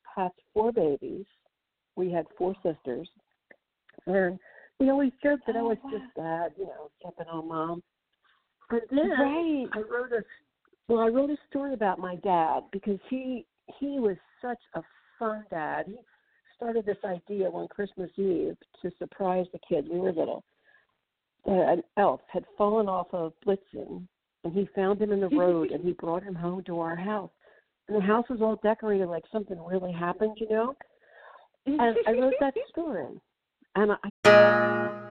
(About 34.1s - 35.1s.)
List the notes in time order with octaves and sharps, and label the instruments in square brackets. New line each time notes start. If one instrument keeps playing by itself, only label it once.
[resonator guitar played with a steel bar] A#2 G#3